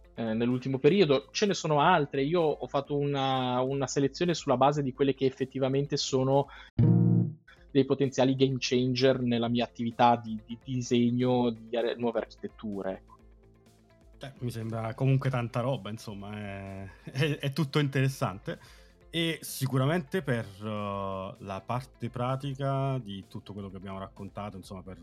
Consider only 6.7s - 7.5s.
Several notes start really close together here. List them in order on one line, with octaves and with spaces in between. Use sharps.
A#2 D#3 F3